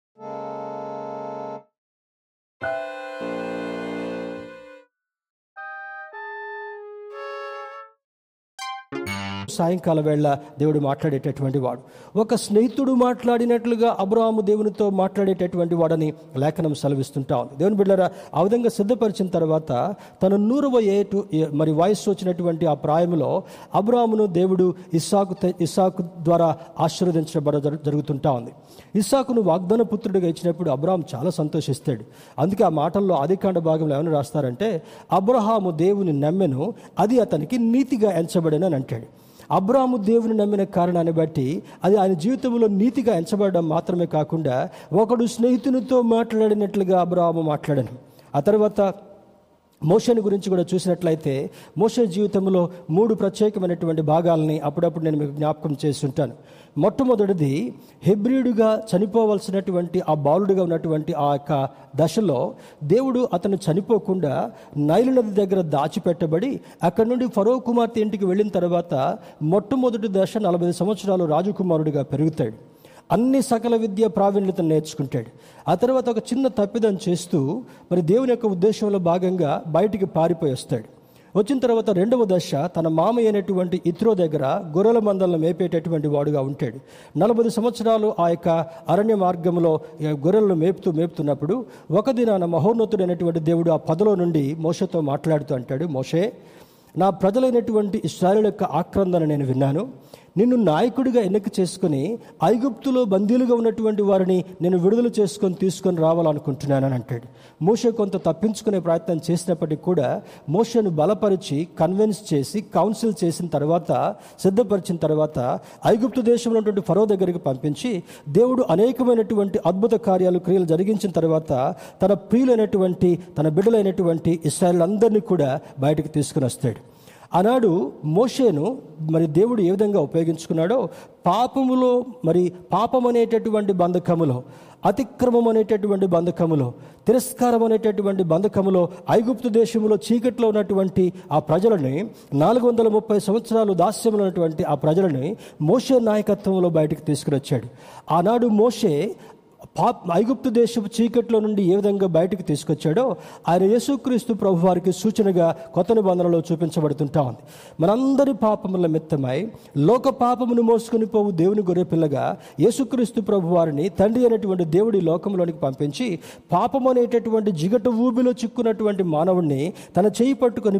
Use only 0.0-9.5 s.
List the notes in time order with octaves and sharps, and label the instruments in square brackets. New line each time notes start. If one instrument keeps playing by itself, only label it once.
[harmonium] C#3 G#3 A#3 A4
[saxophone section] D4 B4 C5 [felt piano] E5 G5 F#6
[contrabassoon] A#1
[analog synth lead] D#5 [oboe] G5
[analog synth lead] G#4 [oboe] A5
[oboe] A4 [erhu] C#5
[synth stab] G5 C6
C#3 F4
[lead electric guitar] G2 [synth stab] C#7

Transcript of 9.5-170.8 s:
సాయంకాల వేళ దేవుడు మాట్లాడేటటువంటి వాడు. ఒక స్నేహితుడు మాట్లాడినట్లుగా అబ్రాము దేవునితో మాట్లాడేటటువంటి వాడని లేఖనం సెలవిస్తుంటా ఉంది. దేవుని బిడ్డరా ఆ విధంగా సిద్ధపరిచిన తర్వాత తన నూరవ ఏటు మరి వయస్సు వచ్చినటువంటి ఆ ప్రాయంలో అబ్రామును దేవుడు ఇస్సాకు ఇస్సాకు ద్వారా ఆశీర్వదించబడ జరుగుతుంటా ఉంది. ఇస్సాకును వాగ్దాన పుత్రుడిగా ఇచ్చినప్పుడు అబ్రాహం చాలా సంతోషిస్తాడు. అందుకే ఆ మాటల్లో ఆదికాండ భాగంలో ఏమైనా రాస్తారంటే అబ్రహాము దేవుని నమ్మెను అది అతనికి నీతిగా ఎంచబడను అని అంటాడు. అబ్రాహము దేవుని నమ్మిన కారణాన్ని బట్టి అది ఆయన జీవితంలో నీతిగా ఎంచబడడం మాత్రమే కాకుండా ఒకడు స్నేహితునితో మాట్లాడినట్లుగా అబ్రాహాము మాట్లాడను. ఆ తర్వాత మోషన్ గురించి కూడా చూసినట్లయితే మోషన్ జీవితంలో మూడు ప్రత్యేకమైనటువంటి భాగాలని అప్పుడప్పుడు నేను మీకు జ్ఞాపకం చేస్తుంటాను. మొట్టమొదటిది హెబ్రియుడుగా చనిపోవలసినటువంటి ఆ బాలుడుగా ఉన్నటువంటి ఆ యొక్క దశలో దేవుడు అతను చనిపోకుండా నైలు నది దగ్గర దాచిపెట్టబడి అక్కడి నుండి ఫరో కుమార్తె ఇంటికి వెళ్ళిన తర్వాత మొట్టమొదటి దశ నలభై సంవత్సరాలు రాజకుమారుడిగా పెరుగుతాడు. అన్ని సకల విద్య ప్రావీణ్యతను నేర్చుకుంటాడు. ఆ తర్వాత ఒక చిన్న తప్పిదం చేస్తూ మరి దేవుని యొక్క ఉద్దేశంలో భాగంగా బయటికి పారిపోయి వస్తాడు. వచ్చిన తర్వాత రెండవ దశ తన మామ అయినటువంటి ఇత్రో దగ్గర గొర్రెల మందలను మేపేటటువంటి వాడుగా ఉంటాడు. నలభై సంవత్సరాలు ఆ యొక్క అరణ్య మార్గంలో గొర్రెలను మేపుతూ మేపుతున్నప్పుడు ఒక దినాన మహోన్నతుడైనటువంటి దేవుడు ఆ పదలో నుండి మోషతో మాట్లాడుతూ అంటాడు మోషే నా ప్రజలైనటువంటి ఇస్రాయల్ యొక్క ఆక్రందన నేను విన్నాను. నిన్ను నాయకుడిగా ఎన్నిక చేసుకుని ఐగుప్తులో బందీలుగా ఉన్నటువంటి వారిని నేను విడుదల చేసుకొని తీసుకొని రావాలనుకుంటున్నానని అంటాడు. మోషే కొంత తప్పించుకునే ప్రయత్నం చేసినప్పటికీ కూడా మోషను బలపరిచి కన్విన్స్ చేసి కౌన్సిల్ చేసిన తర్వాత సిద్ధపరిచిన తర్వాత ఐగుప్తు దేశంలో ఉన్నటువంటి ఫరో దగ్గరికి పంపించి దేవుడు అనేకమైనటువంటి అద్భుత కార్యాలు క్రియలు జరిగించిన తర్వాత తన ప్రియులైనటువంటి తన బిడ్డలైనటువంటి ఇస్రాయల్ అందరినీ కూడా బయటకు తీసుకుని వస్తాడు. ఆనాడు మోషేను మరి దేవుడు ఏ విధంగా ఉపయోగించుకున్నాడో పాపములో మరి పాపం అనేటటువంటి బంధకములో అతిక్రమం అనేటటువంటి బంధకములో తిరస్కారం అనేటటువంటి బంధకములో ఐగుప్తు దేశంలో చీకట్లో ఉన్నటువంటి ఆ ప్రజలని నాలుగు వందల ముప్పై సంవత్సరాలు దాస్యంలో ఉన్నటువంటి ఆ ప్రజలని మోషే నాయకత్వంలో బయటకు తీసుకుని వచ్చాడు ఆనాడు మోషే పాప ఐగుప్తు దేశపు చీకట్లో నుండి ఏ విధంగా బయటకు తీసుకొచ్చాడో ఆయన యేసుక్రీస్తు ప్రభు వారికి సూచనగా కొత్త నిబంధనలో చూపించబడుతుంటా ఉంది. మనందరి పాపముల మిత్తమై లోక పాపమును మోసుకుని పోవు దేవుని గొర్రె పిల్లగా యేసుక్రీస్తు ప్రభు వారిని తండ్రి అయినటువంటి దేవుడి లోకంలోనికి పంపించి పాపం అనేటటువంటి జిగట ఊబిలో చిక్కున్నటువంటి మానవుణ్ణి తన చేయి పట్టుకొని